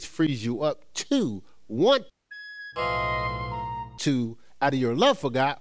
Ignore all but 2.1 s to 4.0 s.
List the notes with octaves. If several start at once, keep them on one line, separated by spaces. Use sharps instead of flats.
G#6
B1 A2 E3 F3 D#5 C6
A#5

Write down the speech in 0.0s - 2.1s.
frees you up to want